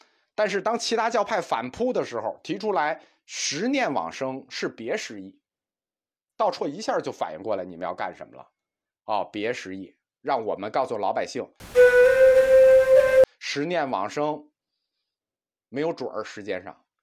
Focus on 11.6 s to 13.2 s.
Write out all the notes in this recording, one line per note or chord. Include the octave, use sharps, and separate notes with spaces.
B4
C5
C5
D5
C5